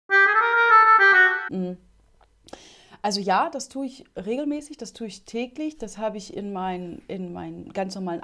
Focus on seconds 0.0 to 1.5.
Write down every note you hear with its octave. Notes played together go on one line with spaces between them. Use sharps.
G4
G#4
A4
A#4
A#4
A4
A4
G4
F#4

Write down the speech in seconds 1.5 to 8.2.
Mhm. Mhm. Also ja, das tue ich regelmäßig, das tue ich täglich, das habe ich in, mein, in meinen ganz normalen